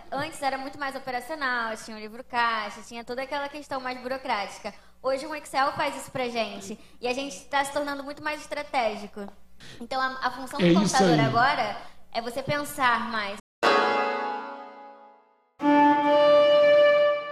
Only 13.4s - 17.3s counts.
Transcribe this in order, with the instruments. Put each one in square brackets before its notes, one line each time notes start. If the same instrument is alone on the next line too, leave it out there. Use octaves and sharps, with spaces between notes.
[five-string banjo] A3 B3 C#4 F4 G#4
[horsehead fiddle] D4
D5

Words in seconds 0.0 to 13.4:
Antes era muito mais operacional, tinha o livro caixa, tinha toda aquela questão mais burocrática. Hoje um Excel faz isso pra gente. E a gente está se tornando muito mais estratégico. Então a, a função do é computador agora é você pensar mais.